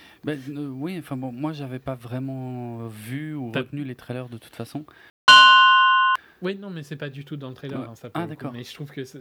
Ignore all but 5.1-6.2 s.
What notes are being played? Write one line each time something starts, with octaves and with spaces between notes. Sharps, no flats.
C6 F#6 F7 G7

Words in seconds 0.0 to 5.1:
Ben, euh, oui, enfin bon, moi j'avais pas vraiment vu ou T'as- retenu les trailers de toute façon.